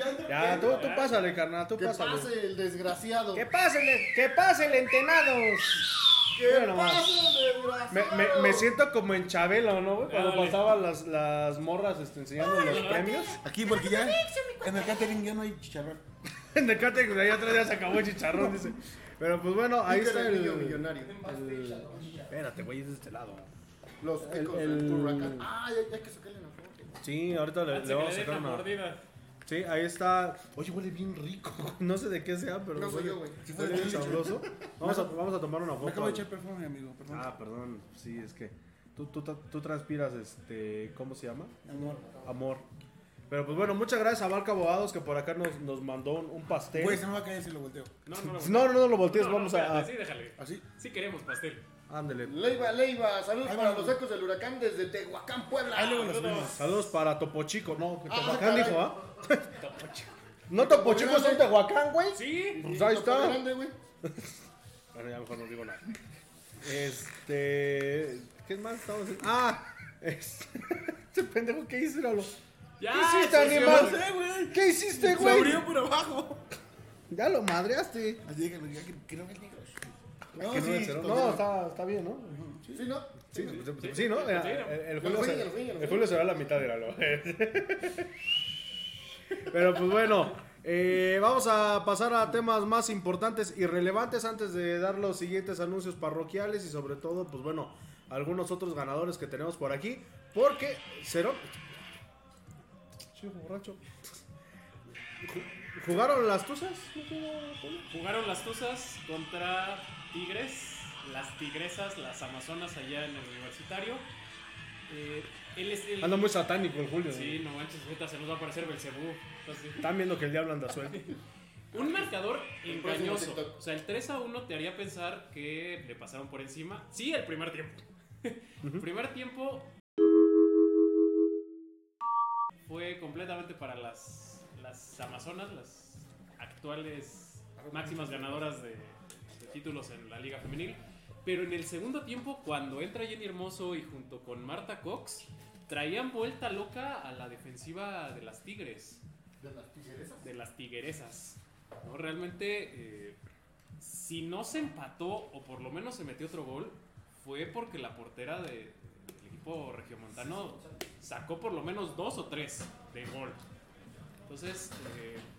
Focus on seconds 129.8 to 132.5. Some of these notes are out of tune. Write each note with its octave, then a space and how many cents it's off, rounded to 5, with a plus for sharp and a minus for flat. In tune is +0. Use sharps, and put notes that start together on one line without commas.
E4 -25 G#4 +0
A#5 +0 D6 -25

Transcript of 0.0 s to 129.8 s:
ya entró. Ya, tú, tú pásale, carnal, tú Que pásale. pase el desgraciado. Que pase, el- que pase el entenados. Que nomás. pase el Me, desgraciado. me, me siento como en Chabelo, ¿no, güey? Cuando pasaban las, las morras este, enseñando los premios. Aquí porque ya en el catering ya no hay chicharrón. En el cate, de allá atrás ya se acabó el chicharrón, dice. Pero pues bueno, ahí está el millonario. el- Espérate, güey, es de este lado. Los El- ecos el- del huracán. Ah, ya, ya hay que sacarle la foto. Sí, ahorita le, Antes le vamos a sacar la una. mordida. Sí, ahí está. Oye, huele bien rico. No sé de qué sea, pero No soy huele- yo, güey. Si fue huele de bien leche. sabroso. Vamos a, vamos a tomar una Me foto. acabo de echar perfume, amigo. Perdón. Ah, perdón. Sí, es que tú, tú, tú transpiras, este, ¿cómo se llama? Amor. Amor. Pero pues bueno, muchas gracias a Barca Abogados que por acá nos, nos mandó un, un pastel. Güey, se me va a caer si lo volteo. No, no, no. no, no, no lo voltees, No, no, vamos a... espérate, Sí, déjale. Así. Sí queremos pastel. Ándele. Leiva, Leiva, saludos para los ecos del huracán desde Tehuacán, Puebla. Luego los Saludos. para Topo Chico. No, que Ah, Tehuacán dijo, ¿ah? No, Topo Chico es un Tehuacán, güey. Sí. Pues ahí Topo está. Grande, güey. Bueno, ya mejor no digo nada. Este... ¿Qué más estamos haciendo? Ah, este... Ese pendejo, ¿qué hizo? Míralo. Ya. ¿Qué hiciste, animal? No sé, güey. ¿Qué hiciste, Se güey? abrió por abajo. Ya lo madreaste. Así que, que no ves negros. No, Que no, sí, continúa. no está, está bien, ¿no? Sí, ¿no? Sí, sí, sí, ¿no? El, ¿no? Julio se- el. Julio se va a la mitad de la Pero pues bueno, eh, vamos a pasar a temas más importantes y relevantes antes de dar los siguientes anuncios parroquiales y sobre todo, pues bueno, algunos otros ganadores que tenemos por aquí. Porque Cero... Chico borracho. Ju- ¿Jugaron las tuzas? Jugaron las Tuzas contra Tigres, las Tigresas, las Amazonas allá en el universitario. Eh, él es el... Anda muy satánico el Julio. Sí, no manches, ahorita se nos va a aparecer Belcebú. Están viendo que el diablo anda suelto. Un marcador engañoso. O sea, el 3 a 1 te haría pensar que le pasaron por encima. Sí, el primer tiempo. el primer tiempo